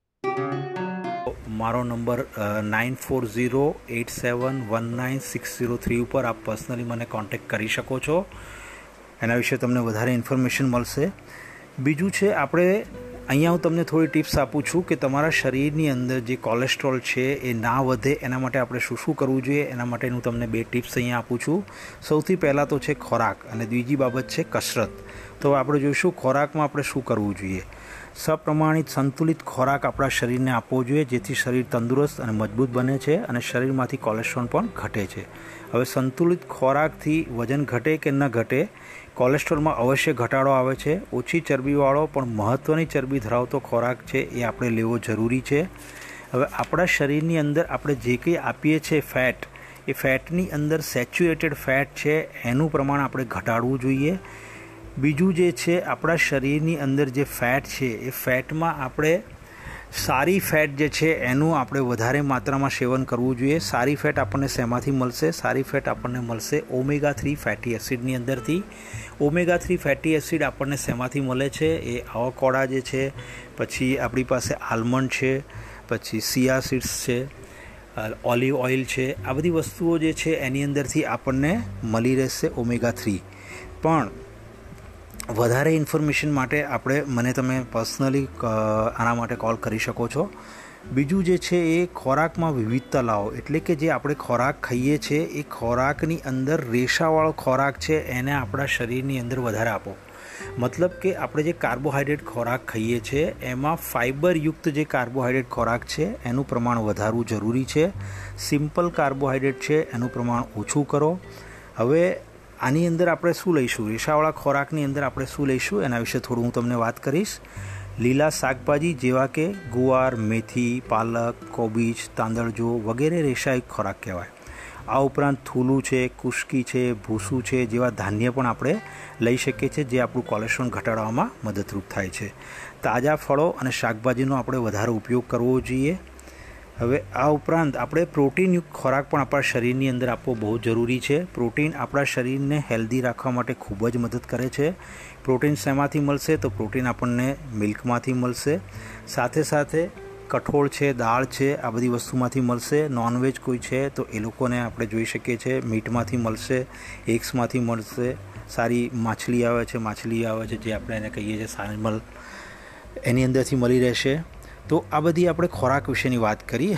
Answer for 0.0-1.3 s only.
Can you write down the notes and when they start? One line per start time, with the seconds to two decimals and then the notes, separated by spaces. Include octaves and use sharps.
0.24 G4
0.37 C#3
0.52 F#4
0.76 F#3
1.04 F4